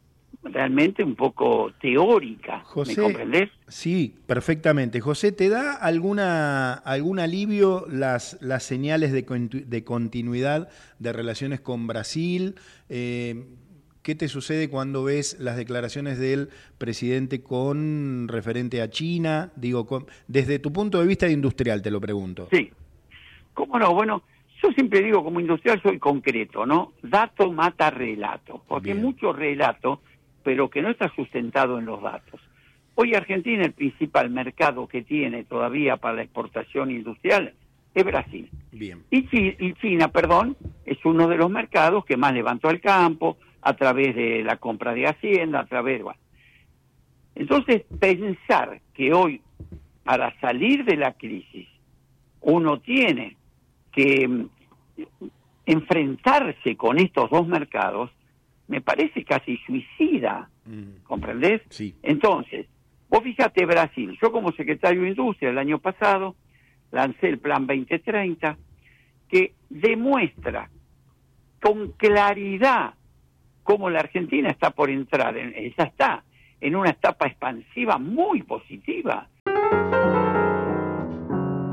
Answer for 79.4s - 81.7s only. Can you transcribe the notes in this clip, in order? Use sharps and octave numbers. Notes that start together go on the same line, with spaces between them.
G4
G#4
A4
F#2 G#4 A#4
A#4 C5
D#3 F#3
A4 B4
A4
F#2 G#4 A#4
D#3 F#3
E2
C#3 F#3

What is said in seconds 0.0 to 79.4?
realmente un poco teórica, José, ¿me comprendés? Sí, perfectamente. José, ¿te da alguna algún alivio las, las señales de, de continuidad de relaciones con Brasil? Eh, ¿Qué te sucede cuando ves las declaraciones del presidente con referente a China? Digo, con- desde tu punto de vista industrial, te lo pregunto. Sí. ¿Cómo no? Bueno, yo siempre digo como industrial soy concreto, ¿no? Dato mata relato, porque Bien. hay mucho relato, pero que no está sustentado en los datos. Hoy Argentina, el principal mercado que tiene todavía para la exportación industrial es Brasil. Bien. Y, Chi- y China, perdón, es uno de los mercados que más levantó al campo a través de la compra de Hacienda, a través, bueno. Entonces, pensar que hoy, para salir de la crisis, uno tiene que mm, enfrentarse con estos dos mercados, me parece casi suicida, Mm, ¿comprendés? Sí. Entonces, vos fíjate Brasil, yo como secretario de Industria el año pasado lancé el Plan 2030 que demuestra con claridad cómo la Argentina está por entrar, en, ya está, en una etapa expansiva muy positiva.